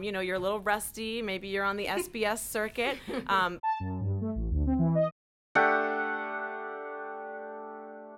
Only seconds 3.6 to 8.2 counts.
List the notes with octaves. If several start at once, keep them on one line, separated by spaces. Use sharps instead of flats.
A5
F#2
G2
A3
A1
D2
C4
E3
D#5
A3 D4 G4 F#5